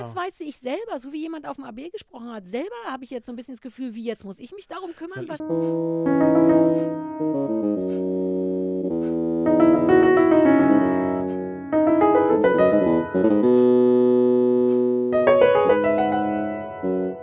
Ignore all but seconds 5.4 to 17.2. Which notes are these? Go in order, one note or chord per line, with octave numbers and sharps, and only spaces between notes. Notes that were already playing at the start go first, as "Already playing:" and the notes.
Already playing: D#4
E3
C#4
D#4
E4
D#4
D#3
C#3
A2
G#2
F#2
F#2
E2
D#4
E4
E4
F#4
F#4
E4
D#4
C#4
F#2 C#4
G#2
F#2
D#4
E4
G#4
B4
E2 A4
G#2
F#2 B4
E2
F#2 D#5
G#2 D#5
F#2
E2
F#2
A2
G#2
B2
D#5
C#5
B4
G#4
F#2
G#2 B4
E5
F#5
F#5
F#2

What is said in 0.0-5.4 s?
jetzt weiß ich selber, so wie jemand auf dem AB gesprochen hat, selber habe ich jetzt so ein bisschen das Gefühl, wie jetzt muss ich mich darum kümmern, ich, was